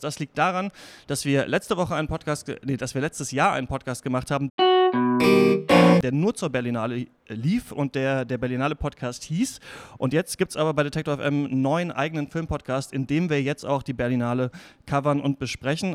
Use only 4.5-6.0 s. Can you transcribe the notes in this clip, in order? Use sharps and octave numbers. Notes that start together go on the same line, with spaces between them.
F#4
B2
D#3 G3
A#2 F3 B3 D4 C#5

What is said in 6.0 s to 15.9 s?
der nur zur Berlinale lief und der der Berlinale Podcast hieß. Und jetzt gibt es aber bei Detector FM einen neuen eigenen Film-Podcast, in dem wir jetzt auch die Berlinale covern und besprechen.